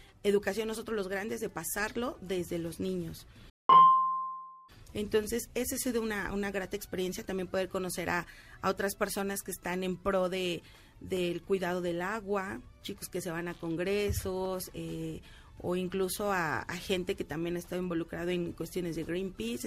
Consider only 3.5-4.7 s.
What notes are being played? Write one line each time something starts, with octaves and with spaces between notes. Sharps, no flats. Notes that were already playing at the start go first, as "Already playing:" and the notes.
C6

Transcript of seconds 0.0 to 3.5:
educación nosotros los grandes de pasarlo desde los niños.